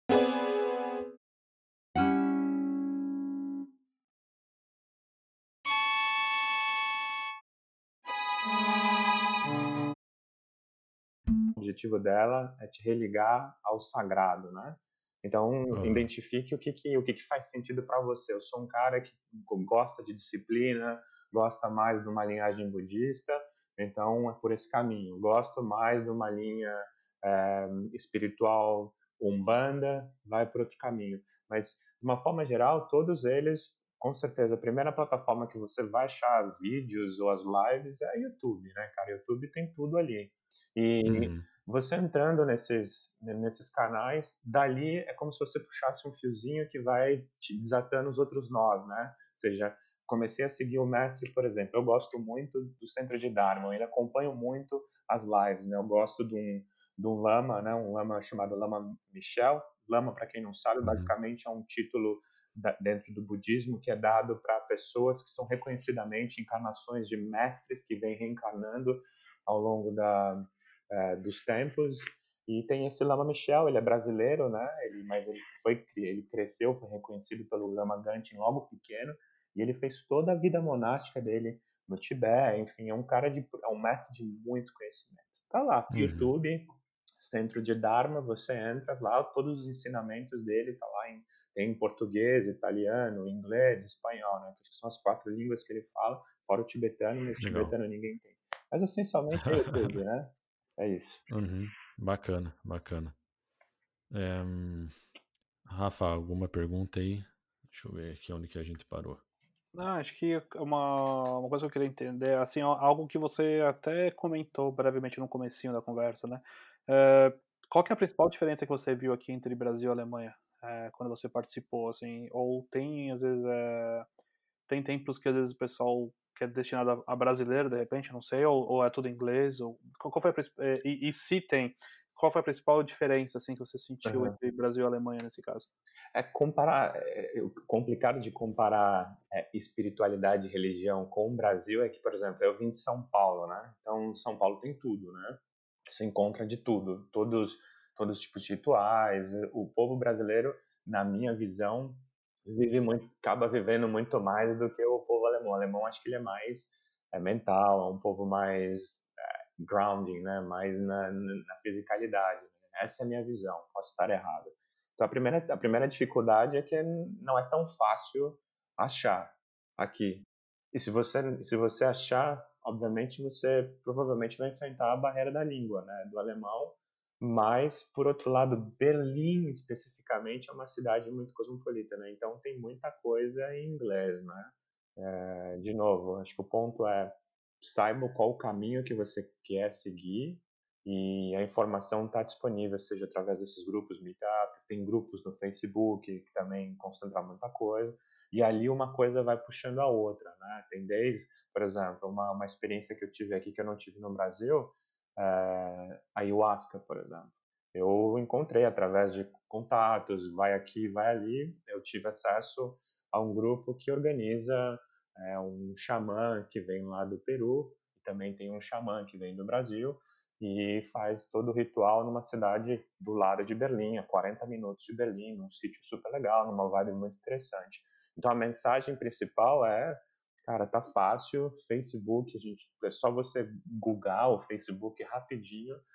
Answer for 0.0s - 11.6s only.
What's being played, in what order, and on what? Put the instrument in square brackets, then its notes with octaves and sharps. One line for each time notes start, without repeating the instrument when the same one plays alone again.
[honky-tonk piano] B3 C4 G#4 B4 D5
[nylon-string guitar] G3 C#4 E4 F#5
[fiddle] A5 C#6
[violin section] G#5 B5 D#6
[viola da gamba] G#3 A3
B2 D3
[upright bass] A3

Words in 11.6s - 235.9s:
objetivo dela é te religar ao sagrado, né? Então, uhum. identifique o que, que, o que, que faz sentido para você. Eu sou um cara que gosta de disciplina, gosta mais de uma linhagem budista, então é por esse caminho. Gosto mais de uma linha é, espiritual umbanda, vai por outro caminho. Mas, de uma forma geral, todos eles com certeza, a primeira plataforma que você vai achar vídeos ou as lives é a YouTube, né, cara? YouTube tem tudo ali. E uhum. você entrando nesses, nesses canais, dali é como se você puxasse um fiozinho que vai te desatando os outros nós, né? Ou seja, comecei a seguir o mestre, por exemplo, eu gosto muito do Centro de Dharma, ele acompanho muito as lives, né? Eu gosto de um, de um lama, né? Um lama chamado Lama Michel. Lama, para quem não sabe, uhum. basicamente é um título dentro do budismo que é dado para pessoas que são reconhecidamente encarnações de mestres que vêm reencarnando ao longo da, é, dos tempos e tem esse Lama Michel, ele é brasileiro, né? Ele, mas ele foi ele cresceu, foi reconhecido pelo Lama Gantin logo pequeno e ele fez toda a vida monástica dele no Tibete, enfim, é um cara de é um mestre de muito conhecimento. Tá lá, uhum. YouTube, Centro de Dharma, você entra lá, todos os ensinamentos dele tá lá em tem português, italiano, inglês, espanhol, né? Que são as quatro línguas que ele fala, fora o tibetano, mas Legal. tibetano ninguém tem. Mas essencialmente é YouTube, né? É isso. Uhum. Bacana, bacana. É, Rafa, alguma pergunta aí? Deixa eu ver aqui onde que a gente parou. Não, acho que uma, uma coisa que eu queria entender, assim, algo que você até comentou brevemente no comecinho da conversa, né? É, qual que é a principal diferença que você viu aqui entre Brasil e Alemanha? é, quando você participou, assim, ou tem, às vezes, é, tem templos que às vezes o pessoal que é destinado a, brasileiro, de repente, não sei, ou, ou é tudo inglês, ou qual, foi a, é, e, e, se tem, qual foi a principal diferença, assim, que você sentiu uhum. entre Brasil e Alemanha nesse caso? É comparar, é, complicado de comparar é, espiritualidade e religião com o Brasil é que, por exemplo, eu vim de São Paulo, né, então São Paulo tem tudo, né, você encontra de tudo, todos todos os tipos de rituais. O povo brasileiro, na minha visão, vive muito, acaba vivendo muito mais do que o povo alemão. O alemão acho que ele é mais é, mental, é um povo mais é, grounding, né? mais na, na fisicalidade. Né? Essa é a minha visão, posso estar errado. Então a primeira, a primeira dificuldade é que não é tão fácil achar aqui. E se você, se você achar, obviamente você provavelmente vai enfrentar a barreira da língua, né? Do alemão mas, por outro lado, Berlim especificamente é uma cidade muito cosmopolita, né? Então tem muita coisa em inglês, né? É, de novo, acho que o ponto é saiba qual o caminho que você quer seguir e a informação está disponível, seja através desses grupos Meetup, tem grupos no Facebook que também concentram muita coisa, e ali uma coisa vai puxando a outra, né? Tem desde, por exemplo, uma, uma experiência que eu tive aqui que eu não tive no Brasil, é, ayahuasca, por exemplo. Eu encontrei através de contatos, vai aqui, vai ali, eu tive acesso a um grupo que organiza é, um xamã que vem lá do Peru, e também tem um xamã que vem do Brasil, e faz todo o ritual numa cidade do lado de Berlim, a 40 minutos de Berlim, num sítio super legal, numa vibe muito interessante. Então a mensagem principal é Cara, tá fácil, Facebook, a gente, é só você googar o Facebook rapidinho,